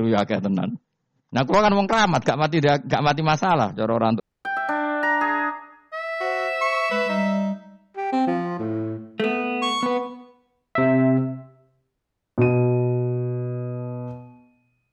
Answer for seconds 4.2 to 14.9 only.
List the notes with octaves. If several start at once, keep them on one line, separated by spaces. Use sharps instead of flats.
G5
E5
D4
A#5
G#4
E5
F#4 C5
C#6
G#3 B4
G3 D#4
G4
C4
F3
A2
A3 B3
C#6
B3 B4
C3 E5
B2 D#7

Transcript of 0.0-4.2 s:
yo akeh tenan. Nah, kalau kan wong keramat, gak mati gak mati masalah cara orang